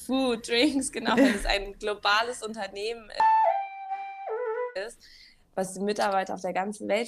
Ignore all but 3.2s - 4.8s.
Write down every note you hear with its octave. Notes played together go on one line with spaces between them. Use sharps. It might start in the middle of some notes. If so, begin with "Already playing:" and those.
Already playing: A5
E5
G5
G5
A4
B4
A4
B4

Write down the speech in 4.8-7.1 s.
ist, was die Mitarbeiter auf der ganzen Welt